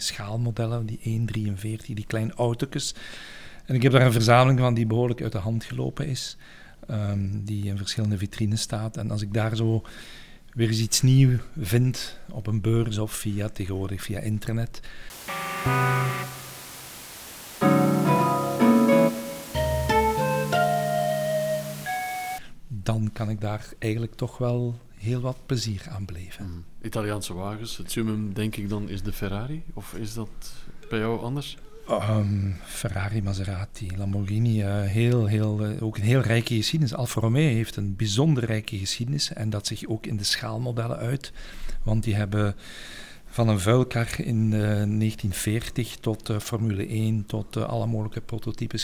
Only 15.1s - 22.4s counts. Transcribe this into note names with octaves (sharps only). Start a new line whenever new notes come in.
F#3 G4
C3 B3
G#2 D3 F#3 C#4 D#4
C#3 E3 C#4 B4
F4 D#5
A#3 B3 C#4 D#4 E4 A4
E3 C#5
D2 C3 D#5 A#5
C#2 A3 A4 C#7
D3 G#3 C5 C6
D#5 F5
F#5 G#6